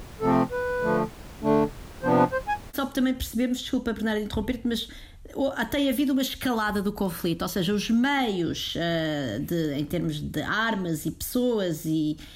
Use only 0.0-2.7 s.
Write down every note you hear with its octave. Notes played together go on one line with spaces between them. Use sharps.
C3 F3 A3 C4 A4
B4
D3 F3 A3
D3 A3 D4
C3 F3 B3 D4 C5
B4
C5
G#5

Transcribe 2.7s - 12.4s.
só também percebermos, desculpa Bernardo interromper-te, mas tem havido uma escalada do conflito, ou seja, os meios uh, de, em termos de armas e pessoas e,